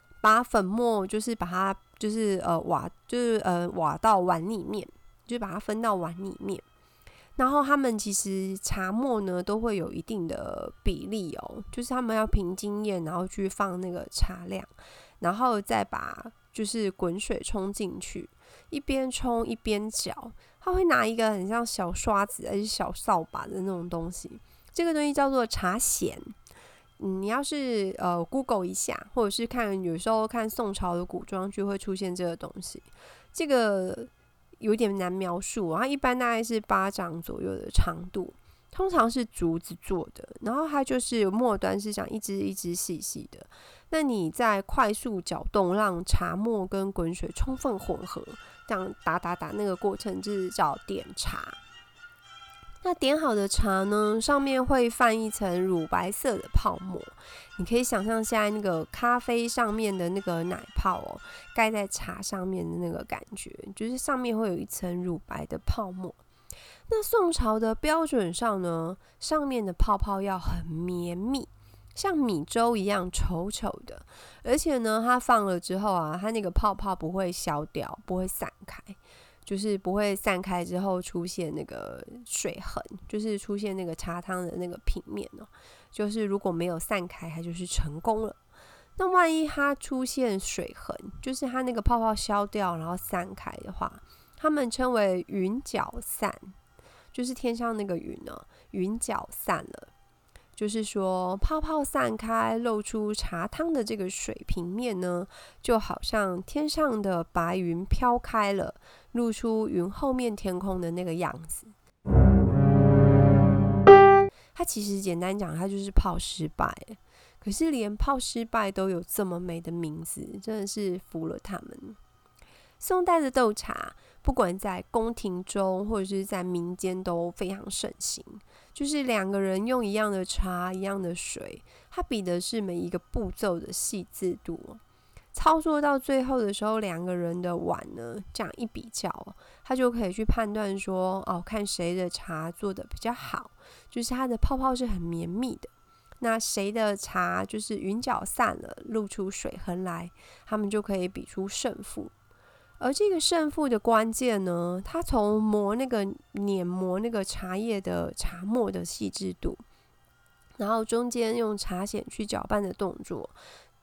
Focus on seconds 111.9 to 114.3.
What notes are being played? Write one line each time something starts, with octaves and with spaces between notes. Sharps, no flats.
C2 F#2
G#1 C#3 G3
G4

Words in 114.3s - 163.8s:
它其实简单讲，它就是泡失败。可是连泡失败都有这么美的名字，真的是服了他们。宋代的斗茶，不管在宫廷中或者是在民间都非常盛行。就是两个人用一样的茶、一样的水，它比的是每一个步骤的细致度。操作到最后的时候，两个人的碗呢，这样一比较，他就可以去判断说，哦，看谁的茶做的比较好，就是它的泡泡是很绵密的。那谁的茶就是云搅散了，露出水痕来，他们就可以比出胜负。而这个胜负的关键呢，它从磨那个碾磨那个茶叶的茶末的细致度，然后中间用茶筅去搅拌的动作，